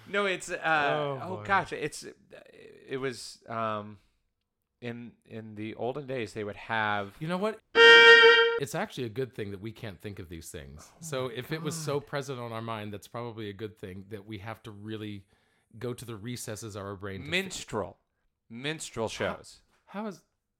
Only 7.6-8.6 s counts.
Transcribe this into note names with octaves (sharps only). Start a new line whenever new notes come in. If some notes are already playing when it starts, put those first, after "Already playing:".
A#4 G6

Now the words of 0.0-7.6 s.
No, it's uh, Oh, oh, gosh, it's it was um, in in the olden days they would have You know what?